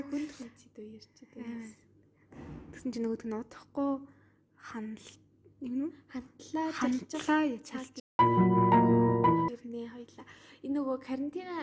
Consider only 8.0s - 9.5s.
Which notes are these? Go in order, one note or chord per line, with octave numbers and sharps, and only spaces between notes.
A#2 B5
F#3
A#2
A#3 A#5
A#2
A#2
E3 B5